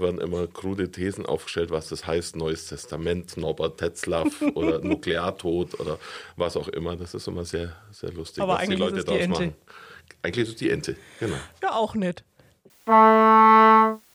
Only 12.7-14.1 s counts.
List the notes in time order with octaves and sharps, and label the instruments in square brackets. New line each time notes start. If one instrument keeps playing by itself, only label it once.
[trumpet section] A3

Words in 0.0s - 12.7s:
werden immer krude Thesen aufgestellt, was das heißt, Neues Testament, Norbert Tetzlaff oder Nukleartod oder was auch immer. Das ist immer sehr, sehr lustig, Aber was die Leute daraus machen. Eigentlich ist es die Ente, genau. Ja, auch nicht.